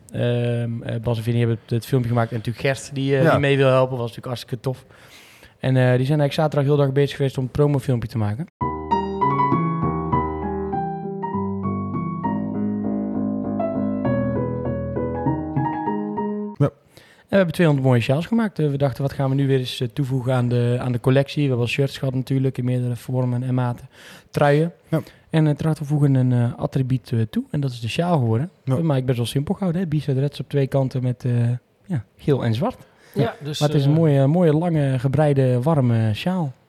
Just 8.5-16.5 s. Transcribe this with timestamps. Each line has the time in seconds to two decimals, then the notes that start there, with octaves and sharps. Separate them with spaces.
8.61 D#2 B5
8.91 G3 A#5
9.21 C#3 B5
9.30 C#6
9.39 B5
9.52 E3 C#6
9.82 D#2 C#6
10.12 D#2 B5
10.42 G3 G#5
10.72 E3 G5
11.03 G3
11.23 A#5
11.33 G2 B5
11.63 G1 C#6
11.93 E3 C#6
12.24 G#1 A#5
12.54 G#2
12.84 G#1
13.14 G#1
13.44 G#1
13.60 E5
13.75 G#1
14.05 E1 C#5
14.35 E2 B4
14.65 E1 C#5
14.96 E2 B4
15.15 G#5
15.26 D#3 A#5
15.56 D#3 G#5
15.65 A#5
15.73 G#5
15.86 G#3 A#5
16.17 G#3 A#5